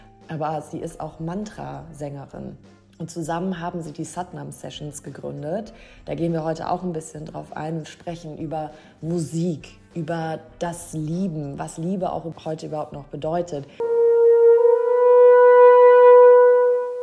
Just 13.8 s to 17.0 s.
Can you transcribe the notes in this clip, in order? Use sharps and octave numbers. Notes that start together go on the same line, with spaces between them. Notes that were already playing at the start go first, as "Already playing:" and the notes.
Already playing: A#4
B4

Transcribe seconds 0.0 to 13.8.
Aber sie ist auch Mantra-Sängerin. Und zusammen haben sie die Satnam Sessions gegründet. Da gehen wir heute auch ein bisschen drauf ein und sprechen über Musik, über das Lieben, was Liebe auch heute überhaupt noch bedeutet.